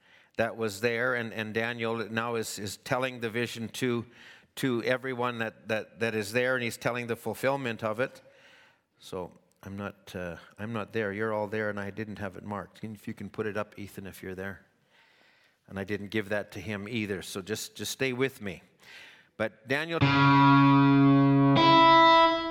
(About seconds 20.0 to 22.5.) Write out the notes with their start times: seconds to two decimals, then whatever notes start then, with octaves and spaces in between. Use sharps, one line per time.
20.02 C#3
21.57 E4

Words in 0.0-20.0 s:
that was there. And, and Daniel now is, is telling the vision to, to everyone that, that, that is there, and he's telling the fulfillment of it. So I'm not, uh, I'm not there. You're all there, and I didn't have it marked. If you can put it up, Ethan, if you're there. And I didn't give that to him either. So just, just stay with me. But Daniel